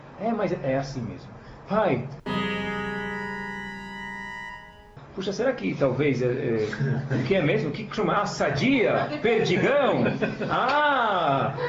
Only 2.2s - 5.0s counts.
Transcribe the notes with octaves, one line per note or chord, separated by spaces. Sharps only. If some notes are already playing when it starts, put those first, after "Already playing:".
F#1 F2 G3 G#3 A#5 B5 D#6